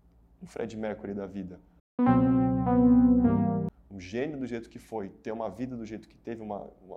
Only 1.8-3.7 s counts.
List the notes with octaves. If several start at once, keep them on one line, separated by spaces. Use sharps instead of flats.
B3
C#2 B2 F#3 C4
B3
G#2 E3 G3 A#3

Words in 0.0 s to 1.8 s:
um Fred Mercury da vida,